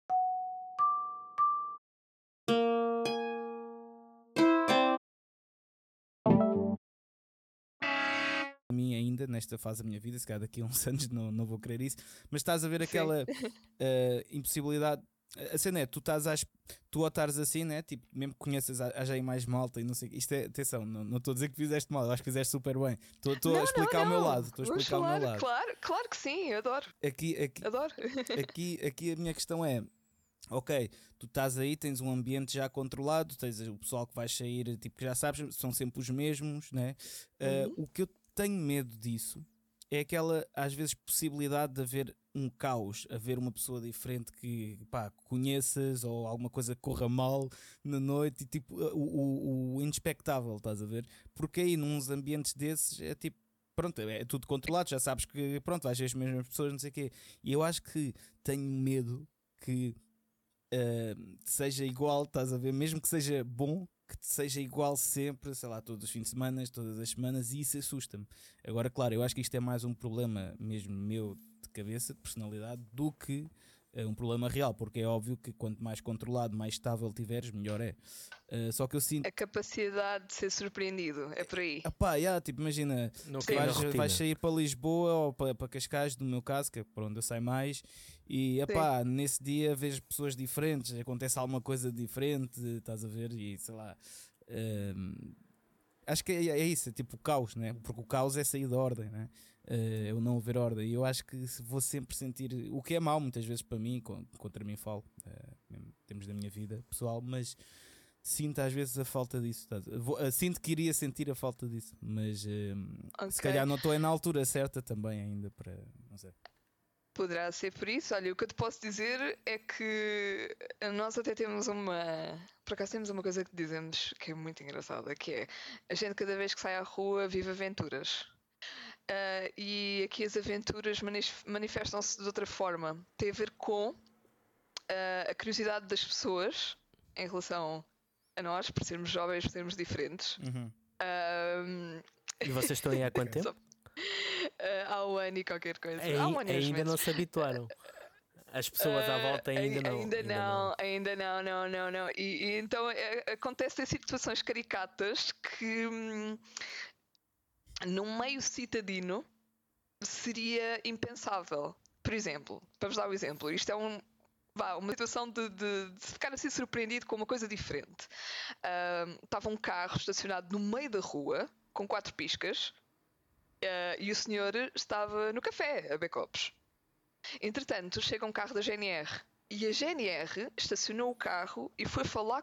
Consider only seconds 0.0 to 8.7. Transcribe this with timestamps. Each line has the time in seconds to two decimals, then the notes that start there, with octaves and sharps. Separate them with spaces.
0.10 F#5
0.79 D6
1.38 D6
2.48 A#3
3.05 G#5
4.36 E4 C5
4.68 C4 C5 D5
6.26 E2 B2 G3 A3
6.41 E5
6.55 G2
7.83 C#4 D#4 E5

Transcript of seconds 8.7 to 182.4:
mim ainda, nesta fase da minha vida, se calhar daqui a uns anos não, não vou querer isso, mas estás a ver aquela uh, impossibilidade. A cena é, tu estás às, tu ou estás assim, né? Tipo, mesmo que conheças a, a mais malta e não sei Isto é, atenção, não estou a dizer que fizeste mal, eu acho que fizeste super bem. Estou a explicar não, não. o meu lado. Estou a explicar falar, o meu lado. Claro, claro que sim, eu adoro. Aqui, aqui, adoro. aqui, aqui a minha questão é: ok, tu estás aí, tens um ambiente já controlado, tens o pessoal que vai sair, tipo, que já sabes, são sempre os mesmos, né? Uh, o que eu tenho medo disso é aquela, às vezes, possibilidade de haver um caos, haver uma pessoa diferente que pá, conheças ou alguma coisa corra mal na noite e tipo o, o, o inexpectável, estás a ver? Porque aí, nos ambientes desses, é tipo pronto, é tudo controlado, já sabes que pronto, vais ver as mesmas pessoas, não sei o quê. E eu acho que tenho medo que uh, seja igual, estás a ver? Mesmo que seja bom, que seja igual sempre, sei lá, todos os fins de semana, todas as semanas, e isso assusta-me. Agora, claro, eu acho que isto é mais um problema mesmo meu de cabeça, de personalidade, do que é um problema real, porque é óbvio que quanto mais controlado, mais estável tiveres, melhor é. Uh, só que eu sinto. A capacidade de ser surpreendido, é por aí. Epá, yeah, tipo, imagina, vais, vais, sair para Lisboa ou para, para Cascais, no meu caso, que é por onde eu saio mais, e epá, nesse dia vejo pessoas diferentes, acontece alguma coisa diferente, estás a ver, e sei lá. Uh, acho que é, é isso, é tipo o caos, né? porque o caos é sair da ordem, né? uh, eu não haver ordem. E eu acho que vou sempre sentir o que é mau, muitas vezes para mim, contra mim falo, uh, em termos da minha vida pessoal, mas sinto às vezes a falta disso. Uh, sinto que iria sentir a falta disso, mas uh, okay. se calhar não estou na altura certa também ainda para. Não sei. Poderá ser por isso. Olha, o que eu te posso dizer é que nós até temos uma. Por acaso temos uma coisa que dizemos que é muito engraçada, que é a gente cada vez que sai à rua vive aventuras. Uh, e aqui as aventuras manifestam-se de outra forma. Tem a ver com uh, a curiosidade das pessoas em relação a nós, por sermos jovens, por sermos diferentes. Uhum. Uh, e vocês estão aí há quanto tempo? Há um ano e qualquer coisa. Há um ano ainda não se habituaram. As pessoas à volta ainda não. Ainda, não, não, ainda não, não, não, não. E, e então é, acontecem situações caricatas que hum, num meio citadino seria impensável. Por exemplo, vamos dar um exemplo. Isto é um, vá, uma situação de, de, de, ficar assim surpreendido com uma coisa diferente. Uh, estava um carro estacionado no meio da rua, com quatro piscas, uh, e o senhor estava no café a beber copos. Entretanto, chega um carro da GNR e a GNR estacionou o carro e foi falar